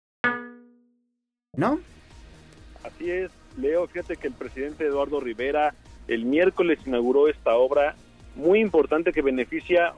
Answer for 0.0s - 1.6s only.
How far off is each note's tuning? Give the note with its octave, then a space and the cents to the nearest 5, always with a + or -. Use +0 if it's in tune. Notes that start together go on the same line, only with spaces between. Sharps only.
B3 -35 G#4 +25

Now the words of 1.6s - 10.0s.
¿no? Así es, Leo, fíjate que el presidente Eduardo Rivera el miércoles inauguró esta obra muy importante que beneficia